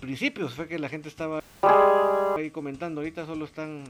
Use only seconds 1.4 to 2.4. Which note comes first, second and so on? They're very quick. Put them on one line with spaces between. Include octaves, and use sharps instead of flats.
G3 G#3 G#4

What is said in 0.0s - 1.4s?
principio fue que la gente estaba